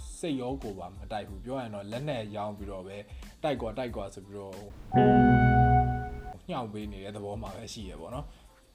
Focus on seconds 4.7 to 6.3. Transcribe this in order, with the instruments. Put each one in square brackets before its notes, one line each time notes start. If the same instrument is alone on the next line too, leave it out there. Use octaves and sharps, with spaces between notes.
[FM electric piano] C2 B2 G#3 [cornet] F#5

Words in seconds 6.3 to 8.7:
ညှောက်ပေးနေတဲ့သဘောမှာပဲရှိရပေါ့နော်